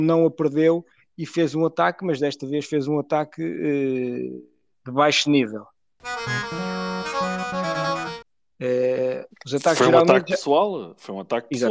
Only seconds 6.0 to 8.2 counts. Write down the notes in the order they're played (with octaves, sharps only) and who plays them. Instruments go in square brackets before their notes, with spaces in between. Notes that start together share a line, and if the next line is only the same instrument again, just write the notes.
[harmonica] B3
A#3
[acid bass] B2 [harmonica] G#3
[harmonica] A#3
[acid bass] E3
F#3
[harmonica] D#4
C#4
[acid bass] F#3 [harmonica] B3
[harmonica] B3
[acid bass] F#3 [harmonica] C#4
[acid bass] E3 [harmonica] C#4 E4
[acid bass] D#3 [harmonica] C#4 E4
[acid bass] E3 [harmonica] C#4
[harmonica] B3
A#3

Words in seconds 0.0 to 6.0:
não a perdeu e fez um ataque, mas desta vez fez um ataque uh, de baixo nível.